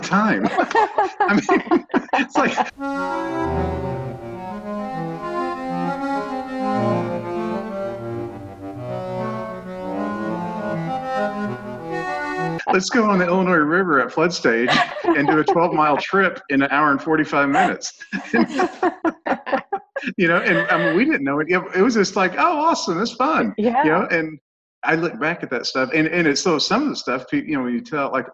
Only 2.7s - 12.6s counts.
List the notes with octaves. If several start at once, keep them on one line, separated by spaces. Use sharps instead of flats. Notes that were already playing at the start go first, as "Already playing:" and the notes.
C#4
F#3
E4
C3
E2
F#3
C3
A#2
A#2
A#2
F#3
G#3
G#3
C4
E3
G#3
F4
C4
C4
F3
C#4
C#4
G#3
C4
C4
G#3
A#2
F3
F3
F3
A3
G3
G3
A#2
A#2
G2
G2
G2
G2
B2
F#3
B2
A3
F#3
F#3
F#3
G2
G#3
A2
F3
A2
G#3
E3
C4
C4
G#3
G#3
B2
B2
E3
F#4
D4
F#4
E3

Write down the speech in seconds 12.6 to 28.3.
let's go on the Illinois River at flood stage and do a 12 mile trip in an hour and 45 minutes. you know, and I mean, we didn't know it. It was just like, oh, awesome, it's fun. Yeah. You know, and I look back at that stuff, and, and it's so some of the stuff, you know, when you tell, like